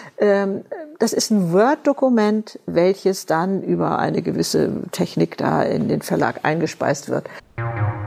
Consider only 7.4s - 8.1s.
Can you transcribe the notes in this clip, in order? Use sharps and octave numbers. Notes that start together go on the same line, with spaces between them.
A#2
G#2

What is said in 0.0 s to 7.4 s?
ähm, das ist ein Word-Dokument, welches dann über eine gewisse Technik da in den Verlag eingespeist wird.